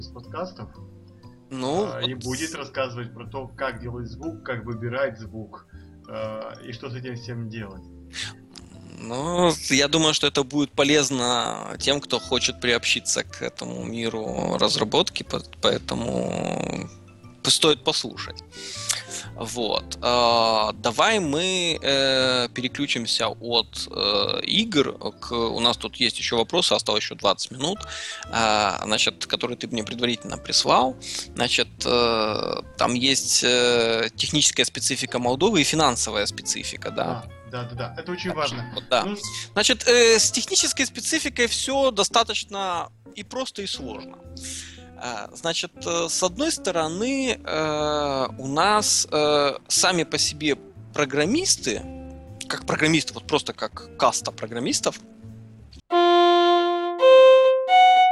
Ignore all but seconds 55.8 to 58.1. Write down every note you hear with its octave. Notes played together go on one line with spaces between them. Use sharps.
F4
C5
F#5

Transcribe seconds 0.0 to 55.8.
из подкастов. Ну, а, вот... и будет рассказывать про то, как делать звук, как выбирать звук э, и что с этим всем делать. Ну, я думаю, что это будет полезно тем, кто хочет приобщиться к этому миру разработки, поэтому стоит послушать. Вот. Э, давай мы э, переключимся от э, игр. К... У нас тут есть еще вопросы, осталось еще 20 минут, э, значит, которые ты мне предварительно прислал. Значит, э, там есть техническая специфика Молдовы и финансовая специфика, да? Да, да, да. Это очень так, важно. Вот, да. Ну... Значит, э, с технической спецификой все достаточно и просто, и сложно. А, значит, э, с одной стороны, э, у нас э, сами по себе программисты, как программисты, вот просто как каста программистов,